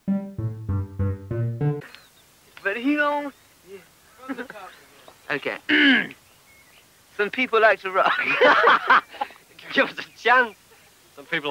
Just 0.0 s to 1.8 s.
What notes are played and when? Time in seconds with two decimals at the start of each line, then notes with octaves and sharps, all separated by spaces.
0.08 G3
0.38 A2
0.69 G2
0.99 G2
1.31 A#2
1.61 D3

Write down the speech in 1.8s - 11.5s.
But he don't. okay. Some people like to rock. Give us a chance. Some people